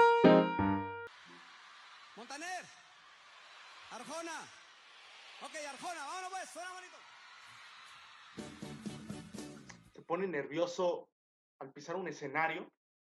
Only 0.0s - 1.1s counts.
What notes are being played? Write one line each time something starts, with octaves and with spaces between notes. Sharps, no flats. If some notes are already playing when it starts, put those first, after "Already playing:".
Already playing: A#4
F3 G#3 C4 D#4
G2